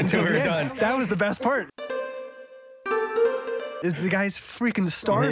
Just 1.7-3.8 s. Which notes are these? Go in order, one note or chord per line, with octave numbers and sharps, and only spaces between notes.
D5
C5
G4
A4
A#4
C5
C5
D5